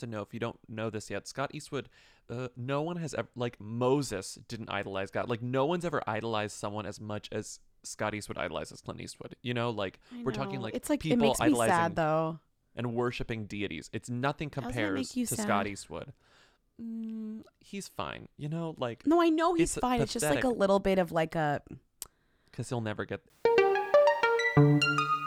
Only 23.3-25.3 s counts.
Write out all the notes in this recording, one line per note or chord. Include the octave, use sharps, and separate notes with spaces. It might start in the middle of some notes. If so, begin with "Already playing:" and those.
A#4
G4
G#5
D5
A#5
A#4
B6
D3
F6
D#6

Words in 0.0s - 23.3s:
to know if you don't know this yet, Scott Eastwood, uh, no one has ever like Moses didn't idolize God. Like no one's ever idolized someone as much as Scott Eastwood idolizes Clint Eastwood. You know, like I we're talking like it's like people it makes me idolizing sad though. and worshiping deities. It's nothing compares to sad? Scott Eastwood. Mm, he's fine. You know, like No, I know he's It's fine. It's just like a little bit of like a because he'll never get.